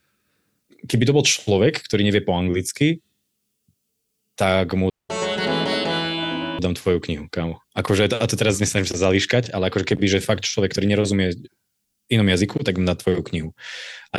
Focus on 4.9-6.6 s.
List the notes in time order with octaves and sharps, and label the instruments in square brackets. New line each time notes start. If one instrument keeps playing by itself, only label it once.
[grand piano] F#3 [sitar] A3
[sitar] F#3 [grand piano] G#3
[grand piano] A3
[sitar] F#3
[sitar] E3 [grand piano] C4
[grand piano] D#4
[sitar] F#3
[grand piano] E4
[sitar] E3
[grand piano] E4
D#4
C4
C#4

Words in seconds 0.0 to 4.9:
keby to bol človek, ktorý nevie po anglicky, tak mu